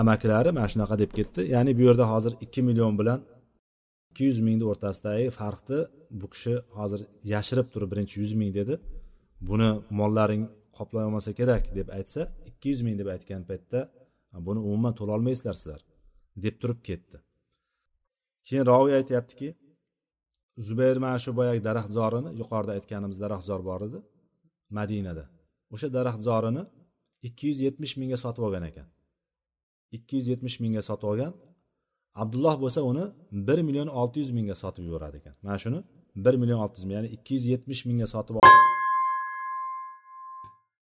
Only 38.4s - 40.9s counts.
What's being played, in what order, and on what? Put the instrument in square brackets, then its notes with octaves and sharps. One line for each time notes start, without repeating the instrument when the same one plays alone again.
[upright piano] C6 G#6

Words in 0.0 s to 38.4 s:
amakilari mana shunaqa deb ketdi. Ya'ni bu yerda hozir ikki million bilan ikki yuz mingni o'rtasidagi farqni bu kishi hozir yashirib turib birinchi yuz ming dedi. Buni mollaring qoplay olmasa kerak deb aytsa ikki yuz ming deb aytgan paytda buni umuman to'lolmaysizlar sizlar. Deb turib ketdi. Keyin roviy aytyaptiki zubayr mana shu boyagi daraxtzorini yuqorida aytganimiz daraxtzor bor edi madinada. O'sha daraxtzorini ikki yuz yetmish mingga sotib olgan ekan. Ikki yuz yetmish mingga sotib olgan abdulloh bo'lsa uni bir million olti yuz mingga sotib yuboradi ekan. Mana shuni bir million olti yuz ming ya'ni ikki yuz yetmish mingga sotib